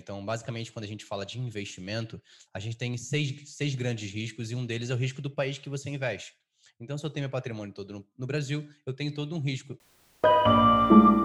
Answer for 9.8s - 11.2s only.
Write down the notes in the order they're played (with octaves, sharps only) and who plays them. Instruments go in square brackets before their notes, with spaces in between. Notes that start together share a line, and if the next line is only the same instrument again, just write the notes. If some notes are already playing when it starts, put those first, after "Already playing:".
[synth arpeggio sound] B4 G6 [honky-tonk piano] D#5 [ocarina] B5
[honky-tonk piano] A#1 F#7 [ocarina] D6
[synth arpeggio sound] G#3 A3 E4